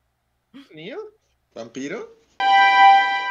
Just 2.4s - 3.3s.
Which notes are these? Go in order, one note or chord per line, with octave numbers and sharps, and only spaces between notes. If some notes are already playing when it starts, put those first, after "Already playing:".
Already playing: G5 B5